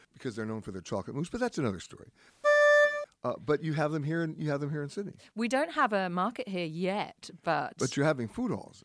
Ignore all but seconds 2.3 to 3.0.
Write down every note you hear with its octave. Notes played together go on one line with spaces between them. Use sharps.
D5